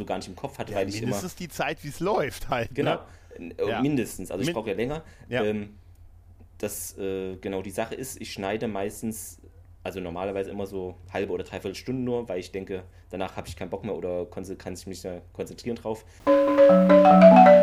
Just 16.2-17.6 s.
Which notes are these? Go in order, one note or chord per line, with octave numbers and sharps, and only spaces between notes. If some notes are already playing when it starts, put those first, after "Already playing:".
D4 C#5
D4
C#5
F#3
D4 D5
F#5
F#3
E5
B3
F#5
D5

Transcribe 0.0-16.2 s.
gar nicht im Kopf hatte, ja, weil ich immer mindestens die Zeit, wie es läuft halt. Genau, ne? ja. mindestens. Also ich brauche ja länger. Ja. Ähm, das äh, genau die Sache ist, ich schneide meistens also normalerweise immer so halbe oder dreiviertel Stunden nur, weil ich denke, danach habe ich keinen Bock mehr oder kann ich mich konzentrieren drauf.